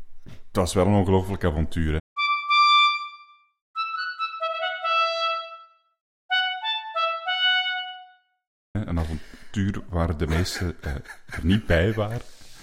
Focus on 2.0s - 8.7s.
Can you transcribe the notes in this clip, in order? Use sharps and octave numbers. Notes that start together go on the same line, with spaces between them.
D6
D6
E6
E6
F#6
E6
E5
E5
F#5
E5
F#5
A5
E5
F#5